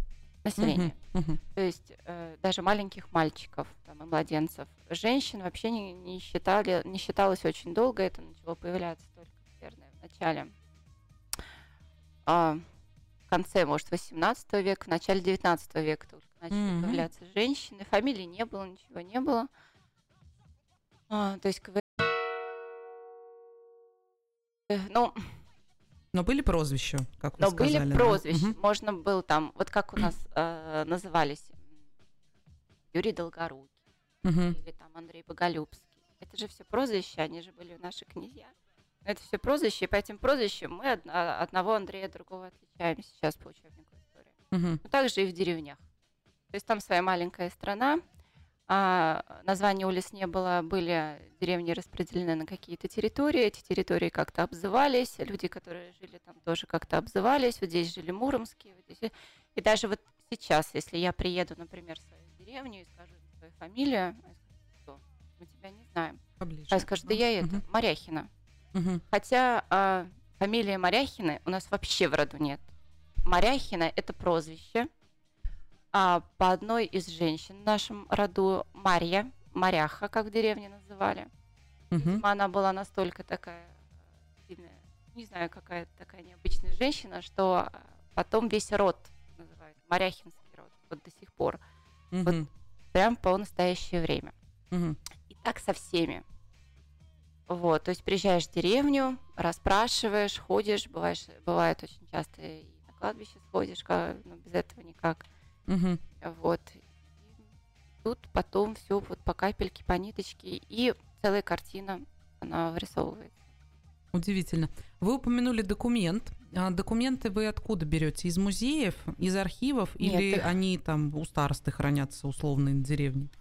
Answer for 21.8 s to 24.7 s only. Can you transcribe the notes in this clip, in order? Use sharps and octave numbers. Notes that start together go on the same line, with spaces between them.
F#4 A#4 E5 F#5